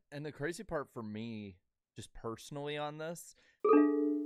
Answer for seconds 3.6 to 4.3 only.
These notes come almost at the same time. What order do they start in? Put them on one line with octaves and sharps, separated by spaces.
G#4 A4 D4 E5